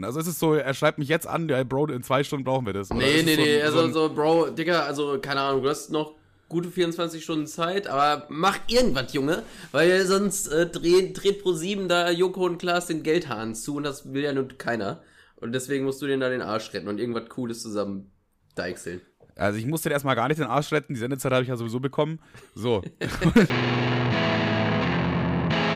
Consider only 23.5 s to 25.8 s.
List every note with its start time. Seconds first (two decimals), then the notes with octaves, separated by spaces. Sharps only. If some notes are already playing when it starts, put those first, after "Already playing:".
Already playing: B2 B3 F4 G#4
24.10 A2 E3 G#3 B3 E4
24.80 E2 C3 F3
25.50 E3 A3 C4 E4 G#4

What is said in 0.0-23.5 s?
Also ist es so, er schreibt mich jetzt an, ja, Bro, in zwei Stunden brauchen wir das. Oder Nee, nee, so nee, so also so, Bro, Digga, also keine Ahnung, du hast noch gute 24 Stunden Zeit, aber mach irgendwas, Junge, weil sonst äh, dreht, dreht pro 7 da Joko und Klaas den Geldhahn zu und das will ja nun keiner. Und deswegen musst du den da den Arsch retten und irgendwas Cooles zusammen deichseln. Also ich musste erstmal gar nicht den Arsch retten, die Sendezeit habe ich ja sowieso bekommen. So.